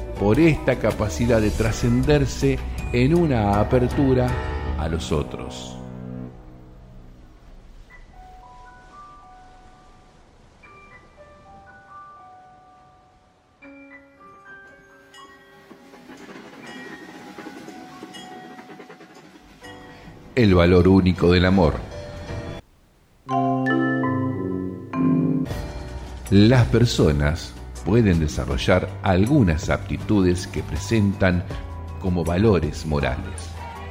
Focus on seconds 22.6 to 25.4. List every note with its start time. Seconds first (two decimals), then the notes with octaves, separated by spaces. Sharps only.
23.29 C3 F5 G5 C6
23.66 E4 A4 A6
24.03 G#2
24.33 F#2
24.93 G1 E3 C4